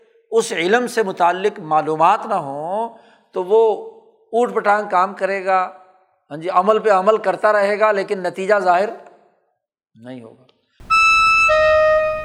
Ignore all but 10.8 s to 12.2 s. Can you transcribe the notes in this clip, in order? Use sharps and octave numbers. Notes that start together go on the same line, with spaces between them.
E6
D#5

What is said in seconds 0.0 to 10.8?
اس علم سے متعلق معلومات نہ ہوں تو وہ اوٹ پٹانگ کام کرے گا۔ ہاں جی عمل پہ عمل کرتا رہے گا لیکن نتیجہ ظاہر نہیں ہوگا۔